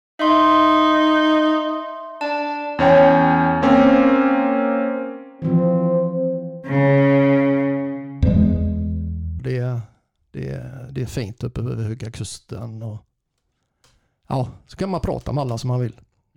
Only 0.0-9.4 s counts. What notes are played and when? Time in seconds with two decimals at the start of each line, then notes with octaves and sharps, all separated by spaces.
0.19 D#4 E5 C6
2.21 D4 A5
2.79 E2 C#4 C#5 G5
3.62 A#3 C4 C#4
5.42 E3 F3 C4
6.67 C#3
8.22 E2 G#3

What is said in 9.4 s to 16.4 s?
Det, är- det, är- det är fint uppe över Höga Kusten. Och, ja, så kan man prata med alla som man vill.